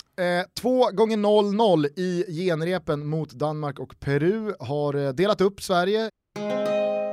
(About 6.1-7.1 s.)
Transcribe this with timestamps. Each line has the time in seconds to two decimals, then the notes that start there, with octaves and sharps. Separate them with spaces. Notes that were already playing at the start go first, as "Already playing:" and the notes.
6.36 G#3
6.50 C4
6.65 D#5